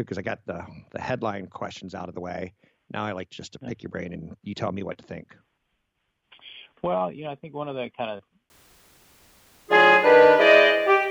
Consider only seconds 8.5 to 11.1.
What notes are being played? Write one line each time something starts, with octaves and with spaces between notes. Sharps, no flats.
A2 D3 F#3 F4 G#4
D#3 D4 G4 B4
G#3 E4 C5 D5 D#5
G4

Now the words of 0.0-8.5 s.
Because I got the the headline questions out of the way. Now I like just to pick your brain and you tell me what to think. Well, you know, I think one of the kind of